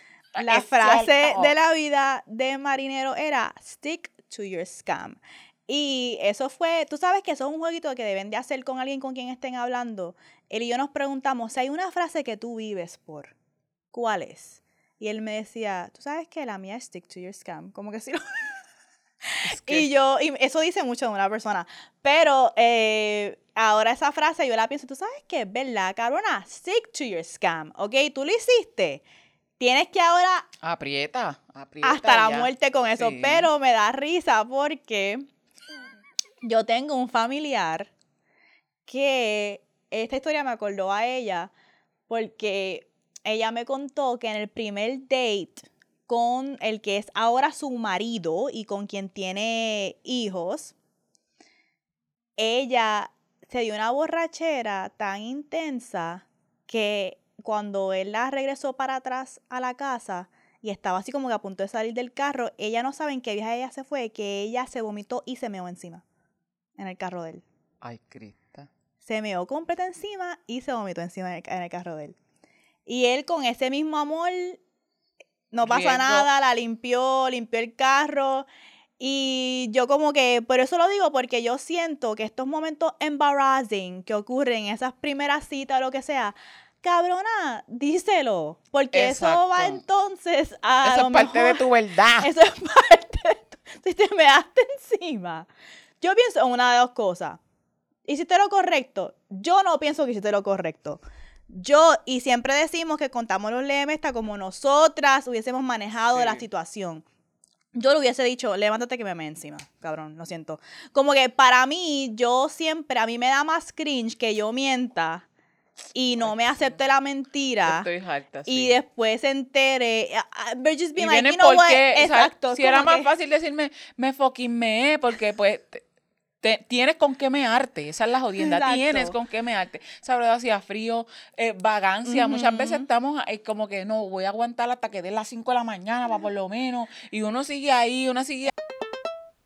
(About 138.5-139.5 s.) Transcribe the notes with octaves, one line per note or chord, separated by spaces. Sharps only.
D#5
C5
A4
C5
E5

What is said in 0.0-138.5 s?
La Es frase cierto. de la vida de Marinero era stick to your scam. Y eso fue, tú sabes que eso es un jueguito que deben de hacer con alguien con quien estén hablando. Él y yo nos preguntamos si hay una frase que tú vives por. ¿Cuál es? Y él me decía, tú sabes que la mía es stick to your scam. Como que si lo Es que- y yo, y eso dice mucho de una persona. Pero eh, ahora esa frase yo la pienso, tú sabes que es verdad, cabrona, stick to your scam, ¿ok? Tú lo hiciste. Tienes que ahora aprieta, aprieta. hasta la ya. muerte con eso. Sí. Pero me da risa porque yo tengo un familiar que esta historia me acordó a ella porque ella me contó que en el primer date con el que es ahora su marido y con quien tiene hijos, ella se dio una borrachera tan intensa que cuando él la regresó para atrás a la casa y estaba así como que a punto de salir del carro, ella no sabe en qué viaje ella se fue, que ella se vomitó y se meó encima en el carro de él. Ay, Crista. Se meó completa encima y se vomitó encima en el, en el carro de él. Y él con ese mismo amor, no pasa Riesgo. nada, la limpió, limpió el carro. Y yo como que, por eso lo digo, porque yo siento que estos momentos embarrassing que ocurren en esas primeras citas o lo que sea, cabrona, díselo. Porque eso va entonces a Eso es parte de tu verdad. eso es parte de tu- Si te me daste encima. Yo pienso en una de dos cosas. Hiciste lo correcto. Yo no pienso que hiciste lo correcto. Yo, y siempre decimos que contamos los lemes está como nosotras hubiésemos manejado la situación. Yo le hubiese dicho, levántate que me me encima, cabrón, lo siento. Como que para mí, yo siempre, a mí me da más cringe que yo mienta y no me acepte la mentira Estoy harta, y sí. después se entere. just Y like, you know what? porque, o sea, Exacto. si era más que- fácil decirme, me fucking meé, porque pues te- tienes con qué mearte, esa es la jodienda, Exacto. tienes con qué mearte. Esa verdad hacía frío, eh, vagancia, muchas veces estamos eh, como que no, voy a aguantar hasta que den las 5 de la mañana, para por lo menos, y uno sigue ahí, uno sigue